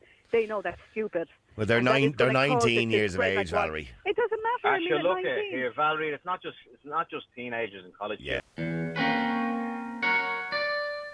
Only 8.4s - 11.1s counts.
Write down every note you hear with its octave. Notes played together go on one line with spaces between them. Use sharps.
E2
A#3 C4 C#4 B4
A#4 C#5 F#5
D5